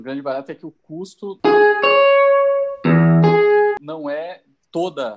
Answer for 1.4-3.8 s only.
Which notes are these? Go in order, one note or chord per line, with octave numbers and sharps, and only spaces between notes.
G#4
C#5
E2
G#4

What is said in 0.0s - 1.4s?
o grande barato é que o custo